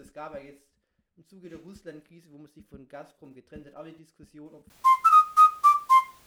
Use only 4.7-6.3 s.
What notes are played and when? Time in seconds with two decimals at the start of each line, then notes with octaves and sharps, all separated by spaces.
4.85 C6
5.05 E6
5.11 D#6
5.37 D#6
5.64 D6
5.90 C6